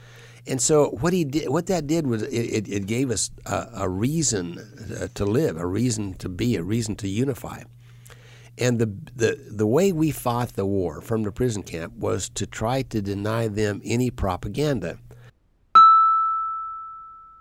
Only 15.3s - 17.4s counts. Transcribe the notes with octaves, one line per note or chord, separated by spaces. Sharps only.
E6